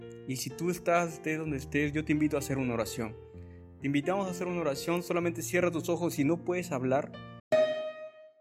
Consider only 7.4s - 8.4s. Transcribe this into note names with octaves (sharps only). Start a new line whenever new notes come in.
D#5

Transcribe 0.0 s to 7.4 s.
Y si tú estás, estés donde estés, yo te invito a hacer una oración. Te invitamos a hacer una oración, solamente cierra tus ojos si no puedes hablar